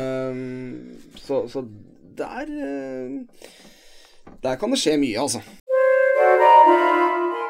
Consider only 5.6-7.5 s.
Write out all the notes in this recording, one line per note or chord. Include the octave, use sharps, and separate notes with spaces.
C5 C#5
F#4 A4 C5 D5
D5 D#5 A#5 B5
D#4 F4 E5 B5
A#4 G#5 C6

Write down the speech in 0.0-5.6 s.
Uh, så, så der eh, Der kan det skje mye, altså.